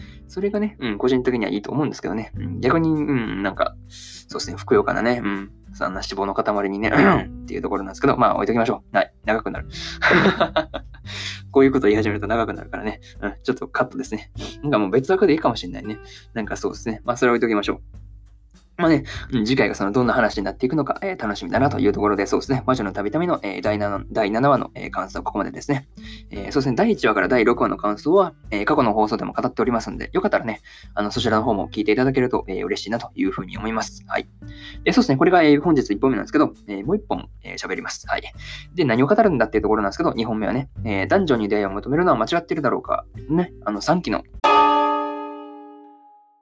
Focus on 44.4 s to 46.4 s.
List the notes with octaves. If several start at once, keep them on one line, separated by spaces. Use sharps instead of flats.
D4 G#4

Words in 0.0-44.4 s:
それがね、うん、個人的にはいいと思うんですけどね。うん、逆に、うん、なんか、そうですね、ふくよかなね、うん、そんな脂肪の塊にね、っていうところなんですけど、まあ置いときましょう。はい、長くなる。こういうこと言い始めると長くなるからね、うん、ちょっとカットですね。なんかもう別枠でいいかもしれないね。なんかそうですね。まあそれ置いときましょう。まあね、次回がそのどんな話になっていくのか、えー、楽しみだなというところで、そうですね、魔女の旅旅の、えー、第 7, 第7話の、えー、感想はここまでですね、えー。そうですね、第1話から第6話の感想は、えー、過去の放送でも語っておりますんで、よかったらね、あのそちらの方も聞いていただけると、えー、嬉しいなというふうに思います。はい。でそうですね、これが、えー、本日1本目なんですけど、えー、もう1本喋、えー、ります。はい。で、何を語るんだっていうところなんですけど、2本目はね、えー、男女に出会いを求めるのは間違ってるだろうか、ね、あの3期の